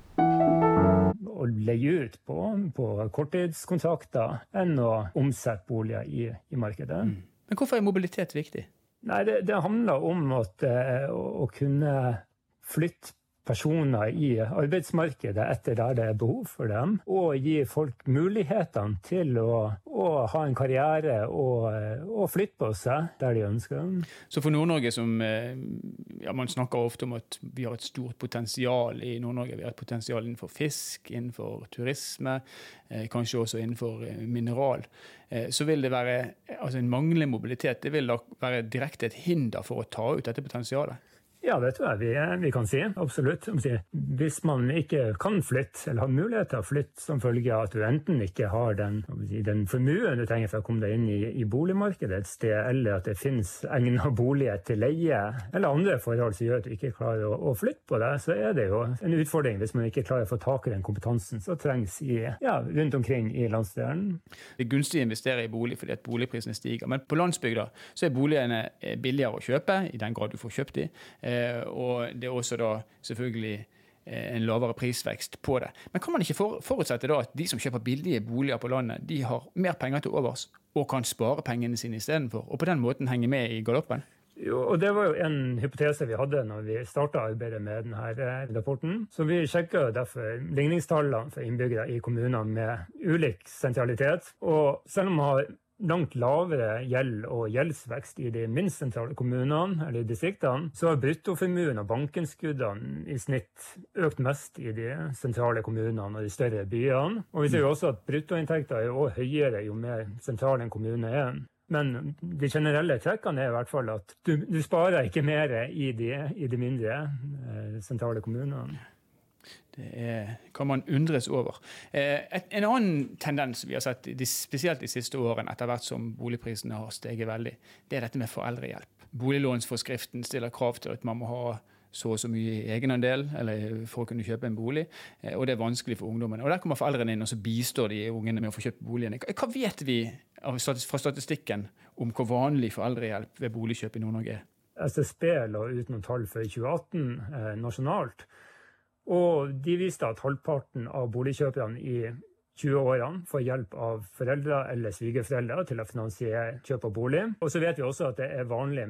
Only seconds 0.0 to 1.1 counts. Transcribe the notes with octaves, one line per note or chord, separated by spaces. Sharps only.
E3 F#5
E5
E3
A4
F#2
E4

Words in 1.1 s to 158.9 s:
å leie ut på, på korttidskontrakter enn å omsette boliger i, i markedet. Mm. Men hvorfor er mobilitet viktig? Nei, Det, det handler om at, å, å kunne flytte personer i arbeidsmarkedet etter der det er behov for dem, og gi folk mulighetene til å, å ha en karriere og, og, flytte på seg der de ønsker. Så for Nord-Norge, som eh, ja, Man snakker ofte om at vi har et stort potensial i Nord-Norge. Vi har et potensial innenfor fisk, innenfor turisme, eh, kanskje også innenfor eh, mineral. Så vil det være altså en manglende mobilitet det vil da være direkte et hinder for å ta ut dette potensialet. Ja, det tror jeg vi, vi kan si. Absolutt. Hvis man ikke kan flytte, eller har mulighet til å flytte som følge av at du enten ikke har den, den formuen du trenger for å komme deg inn i, i boligmarkedet et sted, eller at det finnes egna boliger til leie, eller andre forhold som gjør at du ikke klarer å, å flytte på deg, så er det jo en utfordring hvis man ikke klarer å få tak i den kompetansen som trengs i, ja, rundt omkring i landsdelen. Det er gunstig å investere i bolig fordi at boligprisene stiger, men på landsbygda så er boligene billigere å kjøpe, i den grad du får kjøpt de. Eh, og det er også da selvfølgelig eh, en lavere prisvekst på det. Men kan man ikke forutsette da at de som kjøper billige boliger på landet, de har mer penger til overs og kan spare pengene sine istedenfor, og på den måten henge med i galoppen? Jo, og Det var jo en hypotese vi hadde når vi starta arbeidet med denne eh, rapporten. Så vi sjekka derfor ligningstallene for innbyggere i kommunene med ulik sentralitet. Og selv om man har langt lavere gjeld og gjeldsvekst i de minst sentrale kommunene eller distriktene, så har bruttoformuen og bankinnskuddene i snitt økt mest i de sentrale kommunene og de større byene. Og vi ser jo også at bruttoinntekter er også høyere jo mer sentral en kommune er. Men de generelle trekkene er i hvert fall at du, du sparer ikke mer i de, i de mindre eh, sentrale kommunene. Det er, kan man undres over. Eh, en annen tendens vi har sett, spesielt de siste årene, etter hvert som boligprisene har steget veldig, det er dette med foreldrehjelp. Boliglånsforskriften stiller krav til at man må ha så og så mye egenandel eller for å kunne kjøpe en bolig. Eh, og det er vanskelig for ungdommen. Og Der kommer foreldrene inn og så bistår de ungene med å få kjøpt boligene. Hva vet vi fra statistikken om hvor vanlig foreldrehjelp ved boligkjøp i Nord-Norge er? SSB la ut noen tall for 2018 eh, nasjonalt. Og de viste at halvparten av boligkjøperne i 20-årene får hjelp av foreldre eller svigerforeldre til å finansiere kjøp av bolig. Og så vet vi også at det er vanlig